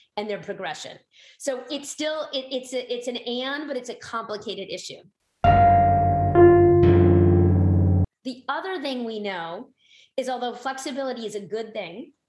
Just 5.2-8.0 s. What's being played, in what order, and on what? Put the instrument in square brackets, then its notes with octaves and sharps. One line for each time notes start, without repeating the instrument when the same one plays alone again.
[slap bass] G1 F#2 [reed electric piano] F5
[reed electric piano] F4
[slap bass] F#2 D3 E3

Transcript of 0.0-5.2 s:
and their progression. So it's still it, it's a, it's an and, but it's a complicated issue.